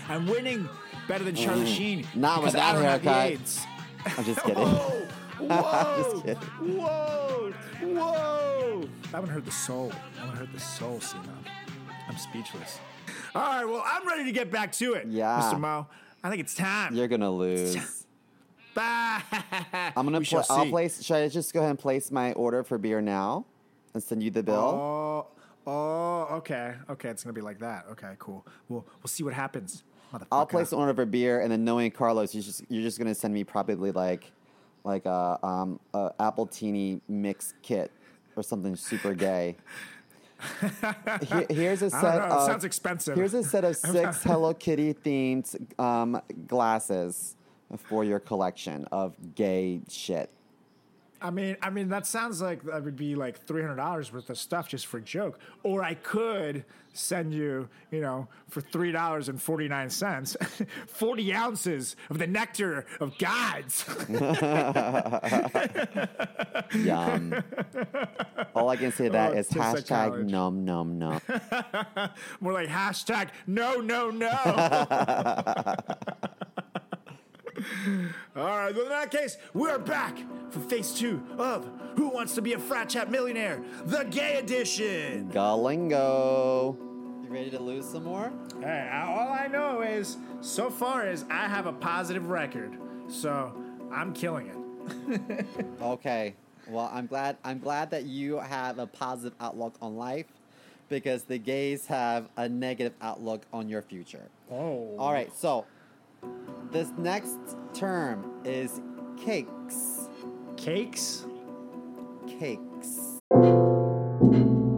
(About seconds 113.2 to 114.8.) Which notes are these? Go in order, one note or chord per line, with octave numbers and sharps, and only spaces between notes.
B2 B3 F4 A4 C5
C2 B2 A3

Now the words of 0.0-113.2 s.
I'm winning better than Charlie Sheen. Mm. Not with because I that don't have the haircut. AIDS. I'm just kidding. Whoa! Whoa! Just kidding. Whoa! Whoa! That one hurt the soul. That one hurt the soul, Simo. I'm speechless. All right, well, I'm ready to get back to it, Yeah. Mr. Mo. I think it's time. You're gonna lose. I'm I'm gonna. We Pl- I'll place. Should I just go ahead and place my order for beer now and send you the bill? Oh, oh, okay, okay. It's gonna be like that. Okay, cool. We'll we'll see what happens. I'll place an order for beer, and then knowing Carlos, you just you're just gonna send me probably like like a um a appletini mix kit or something super gay. Here- here's a set. Of sounds expensive. Here's a set of six Hello Kitty themed um, glasses for your collection of gay shit. I mean, I mean that sounds like that would be like three hundred dollars worth of stuff just for a joke. Or I could send you, you know, for three dollars and forty nine cents, forty ounces of the nectar of gods. Yum. All I can say that Oh, is hashtag num num num. More like hashtag no no no. All right, well, in that case, we're back for phase two of Who Wants to Be a Frat Chat Millionaire, the gay edition. Galingo. You ready to lose some more? Hey, all I know is so far is I have a positive record, so I'm killing it. Okay. Well, I'm glad I'm glad that you have a positive outlook on life because the gays have a negative outlook on your future. Oh, All right. So, this next term is cakes. cakes Cakes.